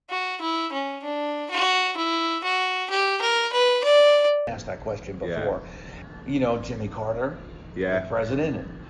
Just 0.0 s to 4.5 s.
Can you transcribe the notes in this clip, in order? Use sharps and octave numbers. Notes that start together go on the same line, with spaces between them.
F#4
E4
C#4
D4
F#4
E4
F#4
G4
A#4
B4
D5